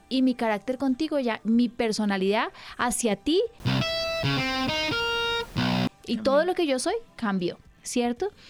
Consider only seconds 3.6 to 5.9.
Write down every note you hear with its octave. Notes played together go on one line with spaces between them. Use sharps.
C2
E5
C#3
C4
D#4
A#4
B1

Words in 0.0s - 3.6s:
Y mi carácter contigo ya, mi personalidad hacia ti